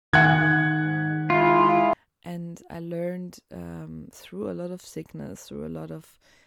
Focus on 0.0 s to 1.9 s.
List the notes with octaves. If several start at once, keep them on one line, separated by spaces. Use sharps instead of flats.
D#3 F#5 F#6 G#6
G#2
G#3 E4 F4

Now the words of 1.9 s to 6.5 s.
And I learned um, through a lot of sickness, through a lot of